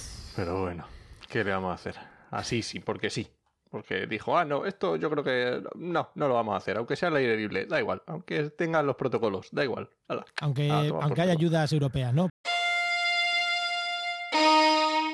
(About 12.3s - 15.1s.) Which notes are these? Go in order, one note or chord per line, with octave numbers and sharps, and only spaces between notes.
F5
D#4